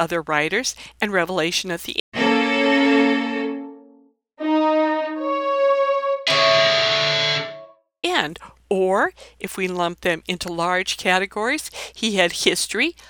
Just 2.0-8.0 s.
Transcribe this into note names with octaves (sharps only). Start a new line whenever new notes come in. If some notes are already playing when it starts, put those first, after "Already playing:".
A#3 C#4 A4
D#4
C#5
D3 E4 G#4 C#5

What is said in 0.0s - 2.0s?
other writers, and Revelation at the